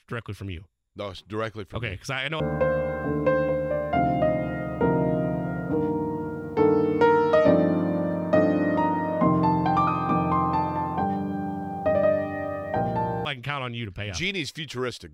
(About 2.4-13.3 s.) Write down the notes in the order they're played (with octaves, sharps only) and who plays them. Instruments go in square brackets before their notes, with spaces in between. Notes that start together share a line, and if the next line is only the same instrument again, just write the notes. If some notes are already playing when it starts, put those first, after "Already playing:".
Already playing: [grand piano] D#2 D3 A3 D4 C5
C5
D#2 D3 A3 D4
C5
C5
D5
D2 C3 F3 C4 D#4 F5
D#5
D2 C3 F3 C4 D#4 A#4
G2 D#3 A#3
G2 D#3 A#3 A4
A#4
D#5
G2 F3 A3 C4 D#4 D5
G2 F3 A3 C4 D#4 D#5
A#5
F2 C3 D#3 C6
A5
G5
D6
D#6
F2 C3 D#3 D6
C6
A5
A5
G2 D3 G3 G5
G2 D3 G3 D#5
D5
D#5
C2 A#2 F3 A#3 G5
A5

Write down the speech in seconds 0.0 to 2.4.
directly from you? No, it's directly from Okay, because I know